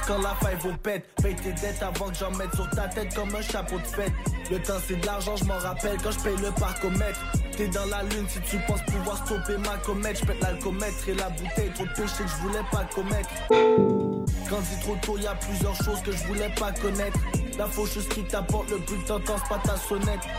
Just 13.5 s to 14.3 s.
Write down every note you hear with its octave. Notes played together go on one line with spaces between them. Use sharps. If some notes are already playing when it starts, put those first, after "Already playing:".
Already playing: B3 A4
G3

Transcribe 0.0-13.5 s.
Quand la faille vaut pète Paye tes dettes avant que j'en mette sur ta tête Comme un chapeau de fête. Le temps c'est de l'argent je m'en rappelle Quand je paye le parcomètre T'es dans la lune si tu penses pouvoir stopper ma comète Je pète l'alcomètre et la bouteille Trop de péchés que je voulais pas commettre.